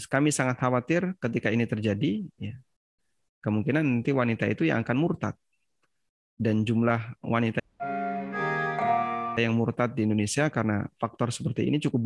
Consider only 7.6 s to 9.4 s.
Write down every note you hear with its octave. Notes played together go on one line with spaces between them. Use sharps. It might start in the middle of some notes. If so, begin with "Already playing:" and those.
C#3 G3 F5
D#3 A#3 G4 G#4
A#2 F5 F#5 D6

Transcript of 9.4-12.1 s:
yang murtad di Indonesia karena faktor seperti ini cukup